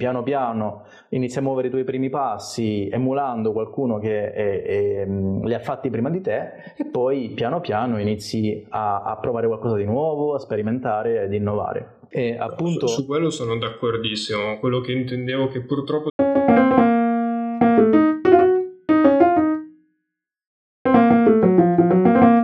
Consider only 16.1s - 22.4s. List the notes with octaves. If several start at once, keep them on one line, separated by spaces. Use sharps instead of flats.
C#4
C#4
A#3
C4
C4
A#3
A#3
A3
D#4
F#4
F4
F#4
D#4
C#4
F4
D#4
C4
A#3
A#3
A3
F#3
F3
F3
F#3
A#3
C4
A#3